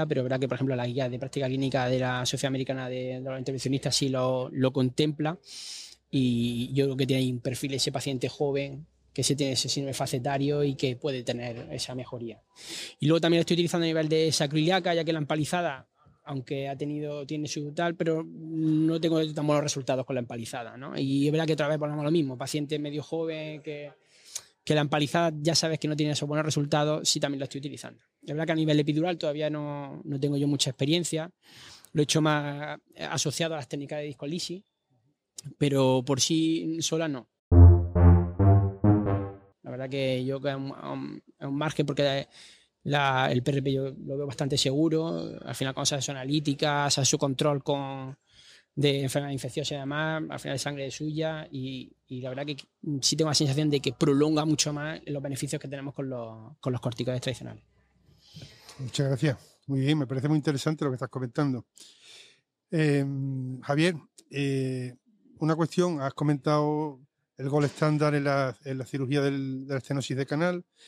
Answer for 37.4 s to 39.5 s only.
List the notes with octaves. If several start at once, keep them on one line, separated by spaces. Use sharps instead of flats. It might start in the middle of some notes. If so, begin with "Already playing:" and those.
F2
F2
G2
G#2
G2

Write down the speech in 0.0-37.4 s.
pero verdad que, por ejemplo, la guía de práctica clínica de la Sociedad Americana de, de los Intervencionistas sí lo, lo, contempla y yo creo que tiene un perfil ese paciente joven que se tiene ese síndrome facetario y que puede tener esa mejoría. Y luego también lo estoy utilizando a nivel de sacroiliaca, ya que la empalizada, aunque ha tenido, tiene su tal, pero no tengo tan buenos resultados con la empalizada, ¿no? Y es verdad que otra vez ponemos lo mismo, paciente medio joven que que la empalizada ya sabes que no tiene esos buenos resultados, sí también lo estoy utilizando. Es verdad que a nivel epidural todavía no, no tengo yo mucha experiencia, lo he hecho más asociado a las técnicas de discolisis, pero por sí sola no.